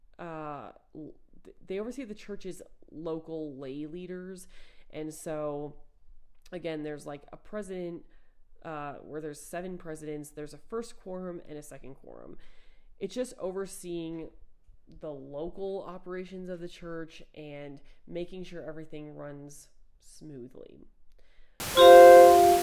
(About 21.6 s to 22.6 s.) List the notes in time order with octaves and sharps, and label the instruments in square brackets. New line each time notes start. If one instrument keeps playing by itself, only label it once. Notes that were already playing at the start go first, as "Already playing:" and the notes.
[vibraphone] F4 G4 F5 [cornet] C5